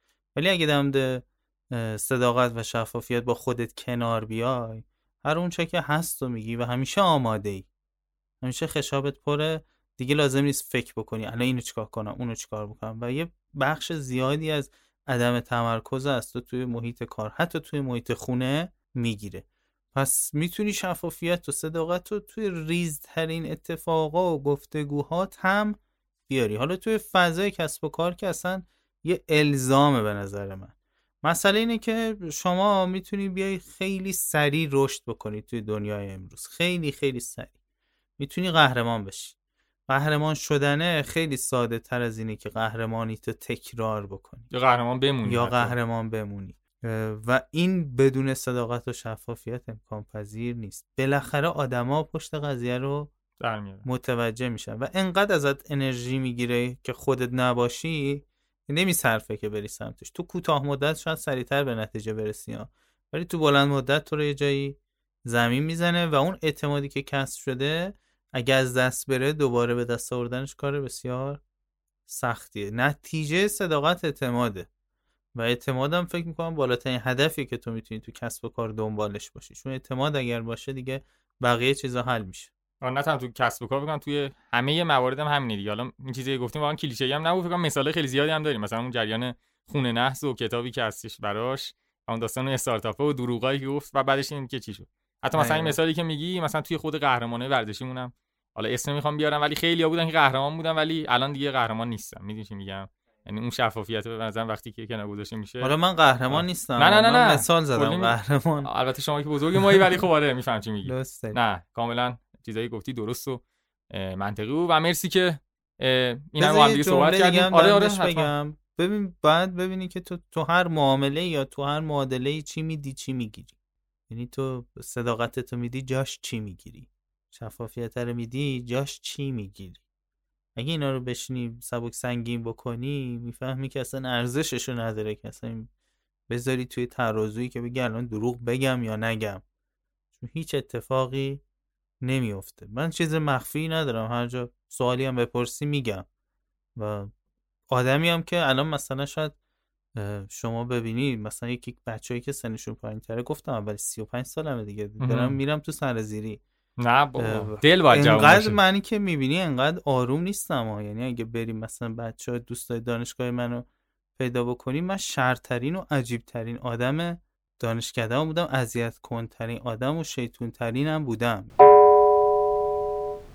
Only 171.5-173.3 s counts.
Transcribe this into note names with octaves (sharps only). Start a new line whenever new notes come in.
G#4 D5 F#5 B5